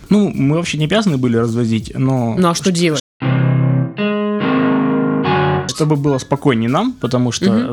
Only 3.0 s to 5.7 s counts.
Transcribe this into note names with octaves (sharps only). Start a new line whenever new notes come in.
C3 E3 C4
G#3
D#3 G#3 A#3 C4
F#2 D3 F#4 F#5 G#5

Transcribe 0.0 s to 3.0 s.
Ну, мы вообще не обязаны были развозить, но... Ну, а что делать?